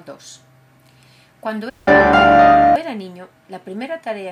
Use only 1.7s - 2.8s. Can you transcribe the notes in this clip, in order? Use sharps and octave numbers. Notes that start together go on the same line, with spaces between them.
D2 D3 G3 D5
F5
D#5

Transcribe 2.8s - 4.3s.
era niño, la primera tarea